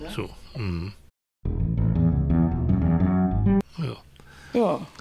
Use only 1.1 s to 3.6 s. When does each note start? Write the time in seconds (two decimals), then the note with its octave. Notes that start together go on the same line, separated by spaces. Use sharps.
1.45 E1
1.60 A1
1.77 A1
1.95 E2
2.12 C#2
2.30 E2
2.51 D#1
2.69 F#2
2.82 E2
3.00 F#2
3.31 G#1
3.46 G3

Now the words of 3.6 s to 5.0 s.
Ja. Ja.